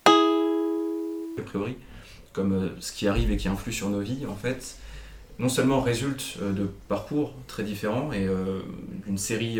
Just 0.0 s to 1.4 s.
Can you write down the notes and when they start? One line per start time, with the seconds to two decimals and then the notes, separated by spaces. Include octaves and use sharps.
0.06 E4 G#4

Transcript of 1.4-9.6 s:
a priori, comme euh, ce qui arrive et qui influe sur nos vies en fait, non seulement résulte euh, de parcours très différents et d'une série